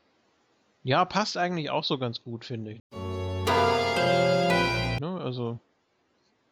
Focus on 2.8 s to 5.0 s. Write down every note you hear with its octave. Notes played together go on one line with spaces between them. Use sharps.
F#2 A3 C#5
C3 A#3 B3 G#4 F5
C3 F3 G3 C5 C#5
A#1 C4 B4 E5 G5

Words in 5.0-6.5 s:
Ne? Also